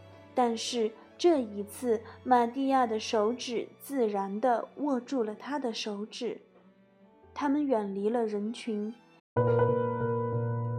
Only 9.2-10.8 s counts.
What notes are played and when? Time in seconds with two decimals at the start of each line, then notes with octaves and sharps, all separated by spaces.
9.36 A#2 B4
9.47 A#4
9.59 B4
9.68 A#2
10.00 A#2 A#4
10.32 A#2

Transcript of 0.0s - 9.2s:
但是。这一次，玛蒂亚的手指自然地握住了他的手指。他们远离了人群，